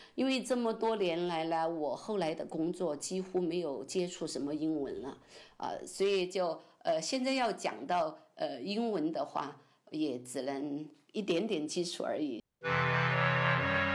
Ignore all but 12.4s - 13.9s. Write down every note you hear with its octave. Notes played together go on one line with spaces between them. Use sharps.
F2 C3 E3 B4
C#5
F#2 D#3 G3 C#5